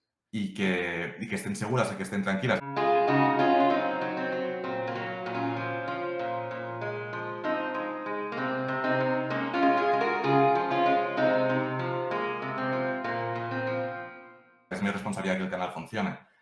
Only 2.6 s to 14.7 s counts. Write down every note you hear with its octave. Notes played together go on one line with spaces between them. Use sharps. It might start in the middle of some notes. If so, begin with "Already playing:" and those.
Already playing: C#3
G#3 F4 G#4
C#3 D#4 F#4
G#3 C#4 F4
F4
F#3 C4 D#4
F#3
C4
F#3
A#2 C4
A#3
F#3
A#2
C#4 F4
F3
F3
A#2
A#2
G#3
F3
F3 C4 D#4
G#3
G#3
A#3
C3 C4
C3
C4 D#4
C3
G#3 A#3 C#4
C#4 F4
G#3
F4 G#4
G#3
F#4 A#4
C#3 F4 G#4
F3
C#4 F4
G#3
C3 C4 D#4
C3
F3
G#3 A#3
C3
C4
F3
A#2 A#3
A#2
C4
F3